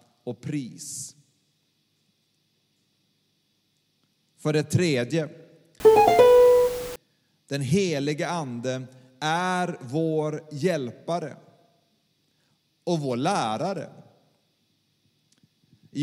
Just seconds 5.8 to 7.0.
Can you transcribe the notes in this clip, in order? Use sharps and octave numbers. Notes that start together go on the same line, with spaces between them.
A4
G#5
F5
B4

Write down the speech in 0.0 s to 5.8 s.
och pris. För det tredje,